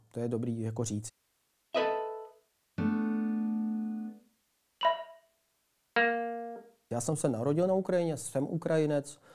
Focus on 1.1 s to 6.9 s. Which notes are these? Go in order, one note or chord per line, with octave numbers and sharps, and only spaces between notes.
A4 B4 D#5 E5
A3 B3 D4
E5 B5 F#7
A#3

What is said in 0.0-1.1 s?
To je dobrý jako říct.